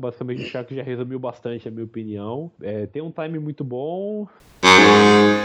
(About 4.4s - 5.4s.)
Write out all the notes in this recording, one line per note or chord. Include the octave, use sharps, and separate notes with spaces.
F#2
G#2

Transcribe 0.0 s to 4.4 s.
Basicamente, o Chaco já resumiu bastante a minha opinião. É, tem um time muito bom.